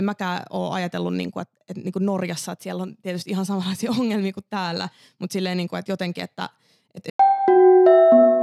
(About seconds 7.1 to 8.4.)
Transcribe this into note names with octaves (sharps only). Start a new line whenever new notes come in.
G5
F#4
E5
B3